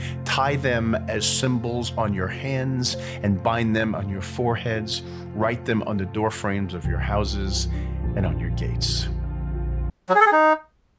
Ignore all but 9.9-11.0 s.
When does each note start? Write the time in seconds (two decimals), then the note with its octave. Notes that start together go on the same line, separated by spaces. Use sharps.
10.09 F#3
10.15 G#4
10.21 A4
10.26 G#4
10.32 D#4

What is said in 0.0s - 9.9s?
Tie them as symbols on your hands and bind them on your foreheads. Write them on the door frames of your houses and on your gates.